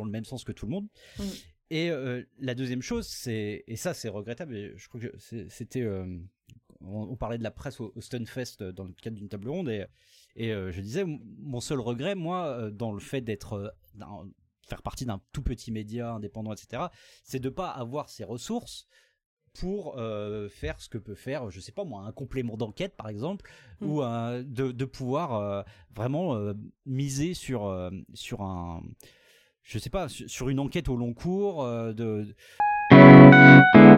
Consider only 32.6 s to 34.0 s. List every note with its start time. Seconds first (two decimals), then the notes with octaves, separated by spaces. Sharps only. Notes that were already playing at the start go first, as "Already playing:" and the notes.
Already playing: G#5
32.92 C#3 F#3 B3 E4
33.32 F#5
33.74 D3 G#3 B3 E4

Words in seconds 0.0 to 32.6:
le même sens que tout le monde. Mm. Et euh, la deuxième chose, c'est et ça c'est regrettable. et je crois que c'était, euh, on, on parlait de la presse au, au Stunfest euh, dans le cadre d'une table ronde et et euh, je disais mon seul regret, moi, euh, dans le fait d'être euh, d'un- faire partie d'un tout petit média indépendant, etc., c'est de pas avoir ces ressources pour euh, faire ce que peut faire, je sais pas moi, un complément d'enquête par exemple, Mm. ou un, de, de pouvoir euh, vraiment euh, miser sur euh, sur un, je sais pas, sur une enquête au long cours, euh, de